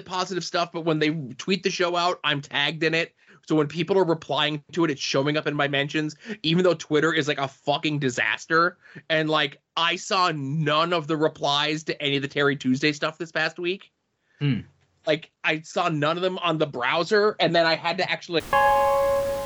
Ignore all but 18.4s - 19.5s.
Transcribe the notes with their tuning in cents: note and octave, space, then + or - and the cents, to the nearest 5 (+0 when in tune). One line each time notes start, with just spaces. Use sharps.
C#5 +0 G#5 +10 C6 +0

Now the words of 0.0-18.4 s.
positive stuff, but when they tweet the show out, I'm tagged in it. So when people are replying to it, it's showing up in my mentions, even though Twitter is like a fucking disaster. And like I saw none of the replies to any of the Terry Tuesday stuff this past week. Hmm. Like I saw none of them on the browser, and then I had to actually